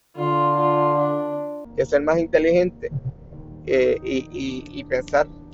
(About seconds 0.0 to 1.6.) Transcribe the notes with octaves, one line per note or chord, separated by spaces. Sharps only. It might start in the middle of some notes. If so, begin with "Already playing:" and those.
D3 F4
F4
D4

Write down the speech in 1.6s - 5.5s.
ser más inteligente eh, y, pensar